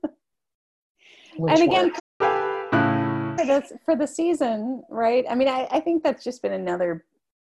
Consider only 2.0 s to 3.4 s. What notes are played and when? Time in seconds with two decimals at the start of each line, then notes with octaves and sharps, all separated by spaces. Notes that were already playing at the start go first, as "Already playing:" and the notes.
2.20 G4 A4 B4 F5 G5 G#5
2.72 A2 C#3 E4 F#6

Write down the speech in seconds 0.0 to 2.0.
and again, works.